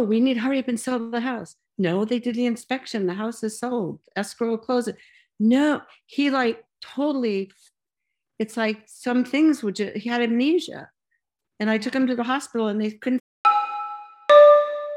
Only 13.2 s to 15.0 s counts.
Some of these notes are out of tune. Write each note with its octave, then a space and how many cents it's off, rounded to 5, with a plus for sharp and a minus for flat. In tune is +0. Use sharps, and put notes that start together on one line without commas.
G#5 +0 E6 +0
D5 +0 D6 +25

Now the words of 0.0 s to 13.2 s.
we need to hurry up and sell the house. No, they did the inspection. The house is sold. Escrow close it. No, he like totally, it's like some things would just, he had amnesia. And I took him to the hospital and they couldn't